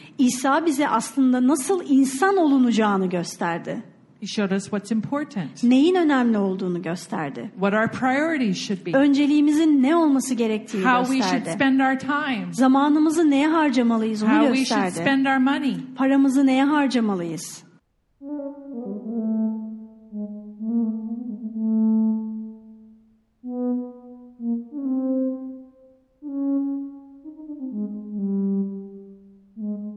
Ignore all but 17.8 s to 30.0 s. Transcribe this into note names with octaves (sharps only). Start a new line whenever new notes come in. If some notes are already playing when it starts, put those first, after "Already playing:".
C#4
D4
C#4
C#4
A#3
B3
G3
G#3
A3
A#3
A3
G#3
A3
A#3
A3
A#3
B3
G#3
A3
A3
B3
A#3
D4
C#4
C4
D4
C#4
D#4
D#4
D4
C4
G#3
G#3
G3
A3
G#3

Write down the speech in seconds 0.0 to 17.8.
İsa bize aslında nasıl insan olunacağını gösterdi. He showed us what's important, Neyin önemli olduğunu gösterdi. what our priorities should be, Önceliğimizin ne olması gerektiğini how we should gösterdi. spend our time, Zamanımızı neye harcamalıyız onu how we should gösterdi. spend our money. Paramızı neye harcamalıyız?